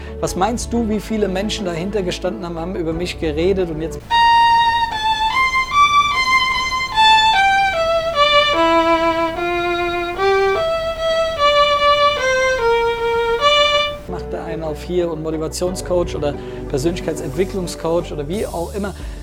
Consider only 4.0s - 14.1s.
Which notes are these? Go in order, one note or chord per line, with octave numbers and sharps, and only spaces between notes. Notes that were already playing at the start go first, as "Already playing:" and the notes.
A#5
A5
C6
D6
C6
C6
A5
G5
E5
D5
E4
F4
G4
E5
E5
D5
D5
C5
A#4
A#4
D5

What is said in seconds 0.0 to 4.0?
Was meinst du, wie viele Menschen dahinter gestanden haben, haben über mich geredet und jetzt